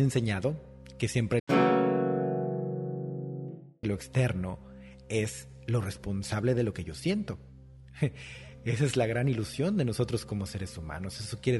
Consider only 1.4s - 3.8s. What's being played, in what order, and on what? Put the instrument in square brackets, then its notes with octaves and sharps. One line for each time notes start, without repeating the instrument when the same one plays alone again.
[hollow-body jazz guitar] C#3 E3 F#3 A3 A#3 C#4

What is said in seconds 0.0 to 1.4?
enseñado que siempre